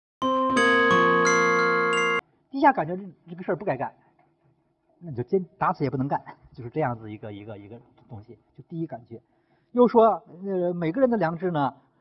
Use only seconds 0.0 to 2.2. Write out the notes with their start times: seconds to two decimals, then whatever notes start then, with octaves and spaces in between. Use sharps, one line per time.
0.22 C4 C6
0.50 C4
0.56 A#3 D#6 G#6 C#7 F#7
0.90 F3 C#6
1.25 F6 C7
1.59 F6
1.93 C7 F7